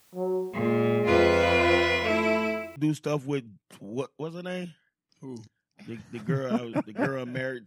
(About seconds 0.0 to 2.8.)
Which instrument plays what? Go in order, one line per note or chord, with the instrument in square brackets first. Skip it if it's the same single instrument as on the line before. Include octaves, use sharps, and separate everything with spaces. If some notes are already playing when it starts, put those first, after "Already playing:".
[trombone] F#3
[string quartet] A#2 [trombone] G#3
[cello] F2 B4 [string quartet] F4 E5
[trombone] A3 [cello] E4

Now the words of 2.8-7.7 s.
do stuff with what what's her name? Who? The, the girl I was, the girl I'm married